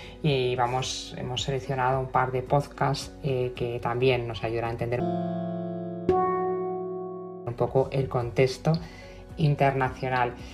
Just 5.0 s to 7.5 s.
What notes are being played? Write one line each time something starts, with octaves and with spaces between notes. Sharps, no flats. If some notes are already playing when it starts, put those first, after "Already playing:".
Already playing: A2 F3 F4
F#4